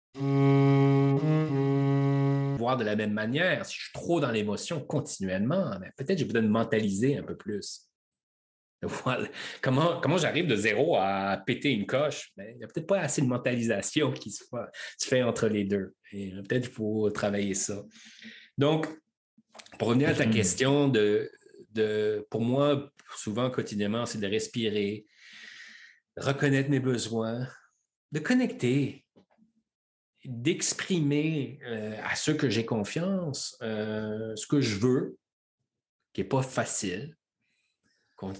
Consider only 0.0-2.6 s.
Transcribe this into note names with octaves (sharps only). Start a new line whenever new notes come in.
C#3
D#3
C#3